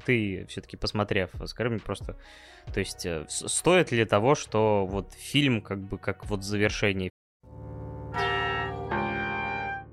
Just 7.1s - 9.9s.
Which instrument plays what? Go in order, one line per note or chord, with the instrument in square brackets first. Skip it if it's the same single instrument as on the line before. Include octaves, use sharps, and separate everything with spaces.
[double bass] A1 D2
[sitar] A#3 G4 [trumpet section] A4 G#5 A#5
[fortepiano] C#2 [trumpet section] G5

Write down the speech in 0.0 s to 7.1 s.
ты, все-таки посмотрев, скажи мне просто, то есть, э, стоит ли того, что вот фильм, как бы, как вот завершение